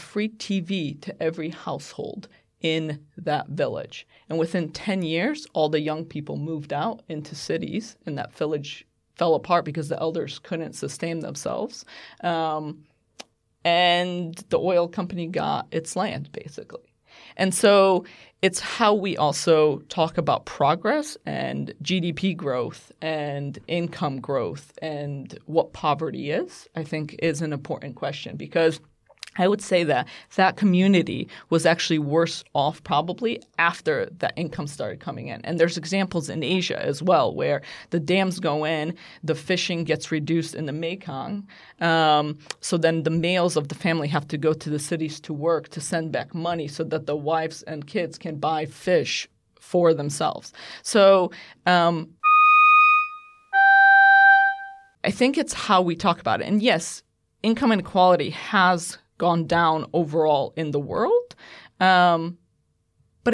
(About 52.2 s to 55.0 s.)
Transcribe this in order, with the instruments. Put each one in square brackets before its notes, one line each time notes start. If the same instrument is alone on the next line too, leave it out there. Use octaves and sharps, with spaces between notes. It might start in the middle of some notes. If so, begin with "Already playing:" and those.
[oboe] D#6
G5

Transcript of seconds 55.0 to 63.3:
I think it's how we talk about it. And yes, income inequality has gone down overall in the world. Um, but